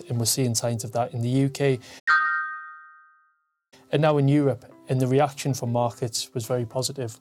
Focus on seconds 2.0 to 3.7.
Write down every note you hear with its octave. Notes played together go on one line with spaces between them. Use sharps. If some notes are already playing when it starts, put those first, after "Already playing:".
D#6 F6 G6 A#6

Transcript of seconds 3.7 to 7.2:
and now in Europe. And the reaction from markets was very positive.